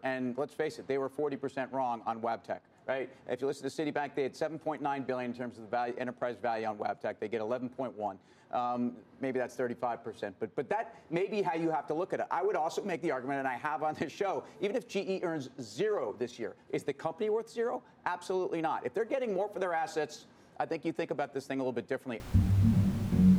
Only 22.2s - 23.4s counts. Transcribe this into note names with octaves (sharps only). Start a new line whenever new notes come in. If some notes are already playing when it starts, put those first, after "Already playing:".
G2
A2
G2
F#2